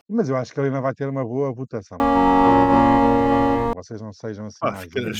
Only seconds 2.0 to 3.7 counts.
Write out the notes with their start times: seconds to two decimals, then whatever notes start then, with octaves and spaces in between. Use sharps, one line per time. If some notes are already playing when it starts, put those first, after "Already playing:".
Already playing: A#3 C#4
2.14 F#3
2.43 A#2
2.72 A#3
3.01 A#2
3.30 A#3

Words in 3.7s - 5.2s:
Vocês não sejam assim Ah, mais.